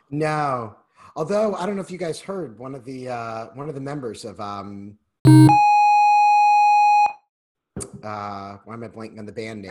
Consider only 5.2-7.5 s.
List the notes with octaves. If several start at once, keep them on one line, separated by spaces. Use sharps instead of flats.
C3 D#4
G#5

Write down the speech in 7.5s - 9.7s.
uh, why am I blanking on the band name?